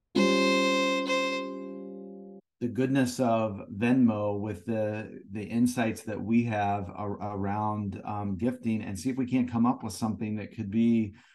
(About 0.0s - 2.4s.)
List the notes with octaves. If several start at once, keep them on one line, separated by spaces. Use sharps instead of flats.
G3 C#4 F4 C5
C5